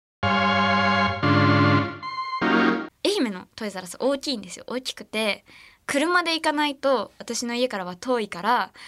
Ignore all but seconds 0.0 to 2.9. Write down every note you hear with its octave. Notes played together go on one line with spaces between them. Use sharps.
G2 C#5 F5 G#5 C6
G#2 D3 C#4 D4 F4 C6
C6
F#3 A#3 C#4 D#4 F4 G4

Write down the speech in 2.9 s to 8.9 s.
愛媛のトイザラス大きいんですよ。大きくて車で行かないと私の家からは遠いから